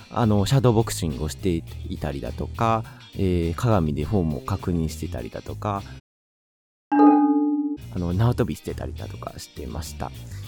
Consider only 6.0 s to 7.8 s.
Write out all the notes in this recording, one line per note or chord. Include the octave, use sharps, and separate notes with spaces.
D4
A4
C#4